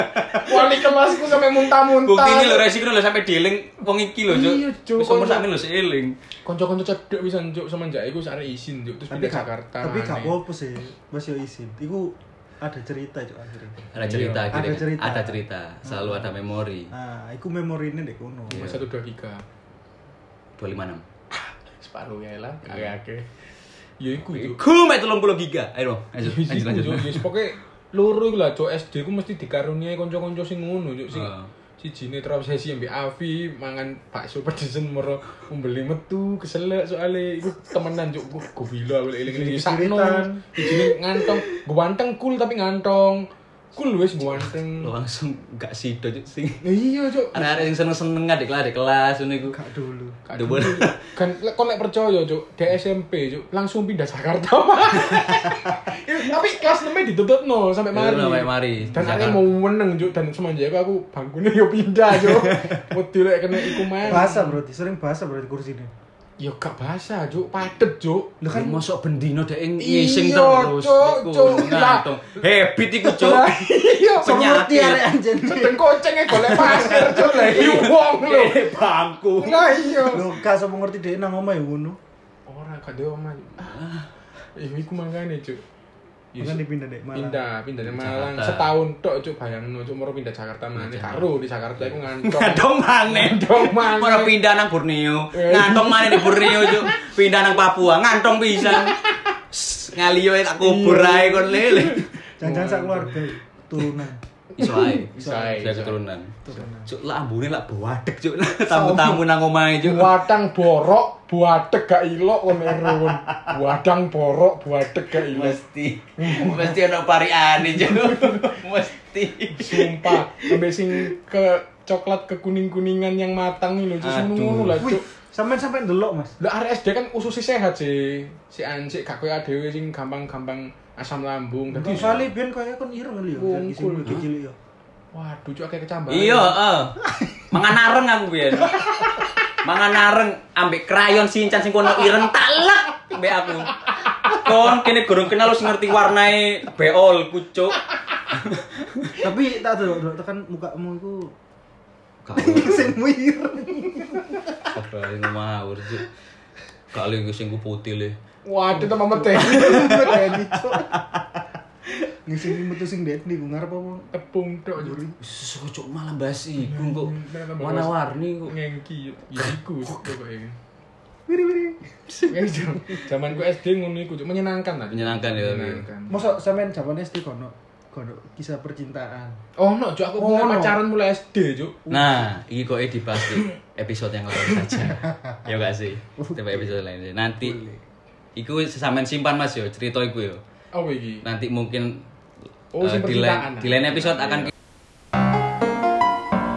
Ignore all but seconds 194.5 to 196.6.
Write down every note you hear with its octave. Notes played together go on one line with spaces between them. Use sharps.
C2
G#4
A#3
F4
B5
A#1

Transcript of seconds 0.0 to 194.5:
Wali kelasku sampai muntah-muntah. Bukti ini lho resiko lho sampai dieling wong iki lho, Cuk. Iya, Cuk. Wis sakmene lho seiling. Konco-konco cedek bisa cuk semenjak iku sare izin cuk terus Tapi pindah gak, Jakarta. tapi gak apa-apa sih. Mas yo izin. Iku ada cerita cok akhirnya. Ada cerita Iya, akhirnya. ada cerita. Ada cerita. Selalu ada memori. Nah, iku memorine dek kono. Cuma satu dua tiga 256. separuh ya lah agak-agak ya iku Iku mek 30 giga. Ayo, lanjut, Ya, lanjut, lanjut. Ya, pokoknya loro lah cuk SD ku mesti dikaruniai kanca-kanca sing ngono cuk sing Heeh. Sijine terobsesi ambek Avi mangan bakso pedesen moro membeli metu keselek soalnya. Iku temenan cuk. Gue gila aku eling-eling sakno. sijine ngantong. Ganteng cool tapi ngantong cool wis ganteng Langsung gak sido Cuk, sing. Ya iya cuk Ada yang seneng-seneng adik kelas, adik kelas ngono iku. Gak dulu. Aduh, boleh. kan lek- kon lek percaya cuk di SMP cuk langsung pindah Jakarta Ya, tapi kelas 6 ditutup no sampai mari Sampai mari. dan akhirnya mau meneng cuk dan semenjak aku bangkunya yo pindah cuk wedi lek kena iku main Bahasa berarti sering bahasa berarti kursi yo gak bahasa cuk padet cuk Lu kan mosok bendino dek Iya, ngising terus. Cuk, Iku Cuk. ngantung. Habit iku, Cuk. Iya Penyakit. Arek anjen. dan kocengnya golek pasir cuk lah iya wong lho Eh, bangku. nah iya Lo gak sama ngerti dek nang omah ya ngono. ora gak ada omah ah iya iku makane cuk Iya, Kan dipindah dek malah. pindah pindah dari Malang Jakarta. setahun tok cuk bayangno cuk moro pindah Jakarta mana karo di Jakarta iku ngantong Ngantong maneh. Ngantong maneh. Ora pindah nang Borneo. Eh. Ngantong maneh di Borneo, Cuk. Pindah nang Papua, ngantong pisan. Sss, Ngaliyo tak kubur Iya. ae kon lele. Jangan-jangan sak keluarga turunan. Iso ae. Iso ae, keturunan. Turunan. Cuk, lah ambune lah buadek, Cuk. Tamu-tamu nang omahe, Cuk. Buadang borok, buadeg gak ilok kon ero kon. Buadang borok, buadeg gak ilok. Mesti mesti ana pariane, Cuk. Mesti. Sumpah, sampai sing ke coklat ke kuning-kuningan yang matang ini lho, cuk Aduh. ngono lah, Wih, cuk. sampean sampai ndelok, Mas. Lah arek SD kan ususnya sehat sih. Si Ansik gak koyo dhewe sing gampang-gampang asam lambung. Dadi soalnya biyen kaya kon ireng ya. Wongkul. Kecil ya. waduh cuk akeh kecambaran. Iya, heeh. Mangan areng aku biyen. Mangan areng ambek krayon sinchan sing kono ireng talek mbek aku. Kon kene gorong kenal wis ngerti warnae beol kucuk. Tapi tak delok delok tekan mukamu iku sing ireng. apa yang ngawur sih. Kali sing ku putih le. Waduh tambah mete. Medeni, Ngisi metu sing det niku ngarep apa? Tepung tok cuk. Cuk malah basi iku kok Kenapa bahas- warna-warni kok. Ngengki ya iku pokoke. Wiri wiri. Zaman ku SD ngono iku, menyenangkan lah. Menyenangkan ya. Masa sampean zaman SD kono kono kisah percintaan. Oh, no, Cuk, aku Oh, mulai no. pacaran mulai SD, Cuk. Nah, ini kok dibahas di episode yang lain saja. ya gak sih? Coba episode lain aja. Nanti Iku sampean simpan Mas yo, cerita iku yo. Apa iki? Nanti mungkin Oh, sing di lain di lain episode akan Iya.